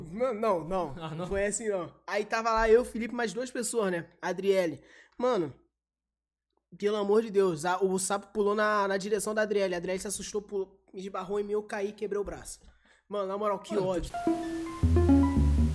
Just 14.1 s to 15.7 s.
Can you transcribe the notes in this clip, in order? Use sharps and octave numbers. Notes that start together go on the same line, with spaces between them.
F5
E4
A6
C6
E2
F4
C#4
B5
D2
D#2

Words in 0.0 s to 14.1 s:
Não, não, não. Ah, não? Foi assim, não. Aí tava lá eu, Felipe, mais duas pessoas, né? Adriele. Mano, pelo amor de Deus, a- o sapo pulou na, na direção da Adriele. A Adriele se assustou, pulou, me esbarrou em mim, eu caí e quebrei o braço. Mano, na moral, que Mano, ódio.